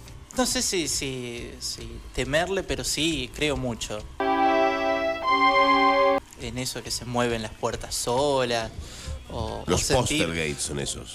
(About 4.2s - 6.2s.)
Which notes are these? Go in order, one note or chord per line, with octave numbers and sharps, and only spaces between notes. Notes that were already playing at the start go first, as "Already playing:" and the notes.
Already playing: C#4 E4 G4
E5
C#4 G4 C6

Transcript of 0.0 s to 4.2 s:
No sé si, si, si temerle, pero sí creo mucho